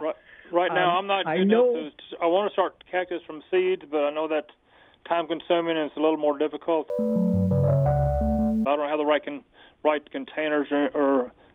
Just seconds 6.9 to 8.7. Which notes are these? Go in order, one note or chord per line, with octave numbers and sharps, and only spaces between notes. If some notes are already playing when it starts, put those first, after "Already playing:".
Already playing: B4 D5
A3
F#3
G2
C#3 B4 D5
D5
C#3 C#5 E5
C#2 D5 F#5
C#2
A3
A3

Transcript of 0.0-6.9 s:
Right, right now, Um, I'm not. I good know- enough to, I want to start cactus from seeds, but I know that time consuming and it's a little more difficult.